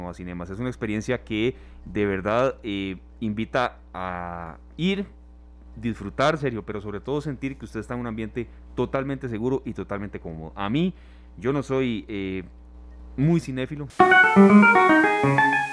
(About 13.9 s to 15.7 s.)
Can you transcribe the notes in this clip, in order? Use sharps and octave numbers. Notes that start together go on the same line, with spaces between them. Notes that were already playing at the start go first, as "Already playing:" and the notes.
F#4
F#5
A4
G3
G#3
A#4
F#4
D#4
G#4
C#3
A5
G#5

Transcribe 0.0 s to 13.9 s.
Nueva Cinemas. Es una experiencia que de verdad eh, invita a ir, disfrutar, serio, pero sobre todo sentir que usted está en un ambiente totalmente seguro y totalmente cómodo. A mí, yo no soy eh, muy cinéfilo,